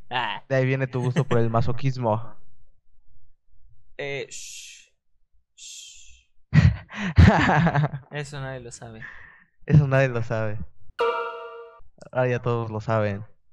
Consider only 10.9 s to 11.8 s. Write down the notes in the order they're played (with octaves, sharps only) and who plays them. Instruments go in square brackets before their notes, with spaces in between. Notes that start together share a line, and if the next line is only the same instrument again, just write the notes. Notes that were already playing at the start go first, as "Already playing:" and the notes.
[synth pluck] A#4 E5 D6 E6 F6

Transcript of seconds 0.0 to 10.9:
Ah. De ahí viene tu gusto por el masoquismo. Eh, shh, Eso nadie lo sabe. Eso nadie lo sabe.